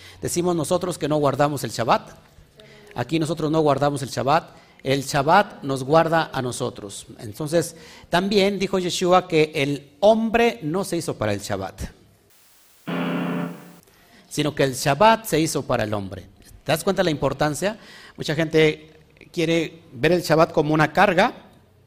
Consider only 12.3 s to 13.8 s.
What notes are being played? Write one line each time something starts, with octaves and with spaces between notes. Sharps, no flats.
D3 F3 G#3 B3 C4 D4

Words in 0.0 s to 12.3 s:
Decimos nosotros que no guardamos el Shabbat, Aquí nosotros no guardamos el Shabbat, el Shabbat nos guarda a nosotros. Entonces, también dijo Yeshua que el hombre no se hizo para el Shabbat,